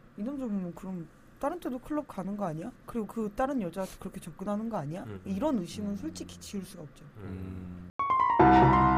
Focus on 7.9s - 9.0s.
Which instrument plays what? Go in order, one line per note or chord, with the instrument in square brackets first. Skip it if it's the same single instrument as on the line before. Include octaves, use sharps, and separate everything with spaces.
[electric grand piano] C#6
C6
B5
A#5
[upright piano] C2 [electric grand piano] A5
[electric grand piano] A#5
[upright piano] C2 [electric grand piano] B5
[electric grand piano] C6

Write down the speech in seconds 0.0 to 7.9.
이 남자면 그럼 다른 때도 클럽 가는 거 아니야? 그리고 그 다른 여자한테 그렇게 접근하는 거 아니야? 음. 이런 의심은 솔직히 지울 수가 없죠. 음. 음.